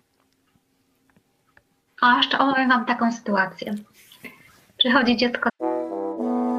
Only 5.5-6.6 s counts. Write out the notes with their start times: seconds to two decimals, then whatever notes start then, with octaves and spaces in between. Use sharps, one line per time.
5.61 B2 E4
5.89 G2
6.17 A2 B3